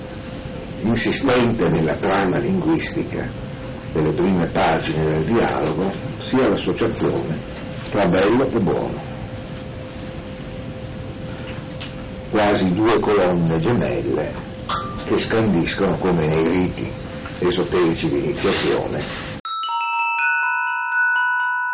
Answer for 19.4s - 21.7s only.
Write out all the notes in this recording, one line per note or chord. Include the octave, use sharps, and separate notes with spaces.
E6
F#7
A#5
E7
A#5
E7
F#6 D#7
B5
B5
F#6
B5
B5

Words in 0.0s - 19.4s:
insistente nella trama linguistica delle prime pagine del dialogo sia l'associazione tra bello e buono. Quasi due colonne gemelle che scandiscono come nei riti esoterici di iniziazione